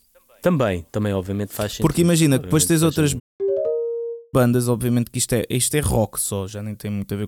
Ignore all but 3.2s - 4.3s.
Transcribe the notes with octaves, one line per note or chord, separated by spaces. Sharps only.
G4
C#5
D#5
A#4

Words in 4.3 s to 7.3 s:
bandas, obviamente que isto é, isto é rock só, já nem tem muito a ver